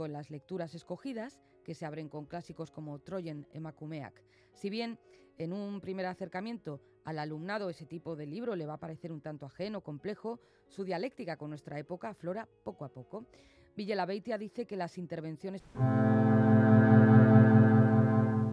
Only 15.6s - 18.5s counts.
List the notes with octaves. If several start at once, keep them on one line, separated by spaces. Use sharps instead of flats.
A2 C3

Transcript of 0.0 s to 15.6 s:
en las lecturas escogidas, que se abren con clásicos como Troyen Emakumeak. Si bien en un primer acercamiento al alumnado ese tipo de libro le va a parecer un tanto ajeno, complejo, su dialéctica con nuestra época aflora poco a poco. Villalabeitia dice que las intervenciones